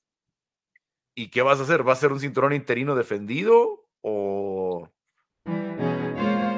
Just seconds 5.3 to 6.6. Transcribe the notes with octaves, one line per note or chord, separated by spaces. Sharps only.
E3 G3
B2 E3 C#4 D#4 G#4
G#3 A#3 F4 C5 C#5 F5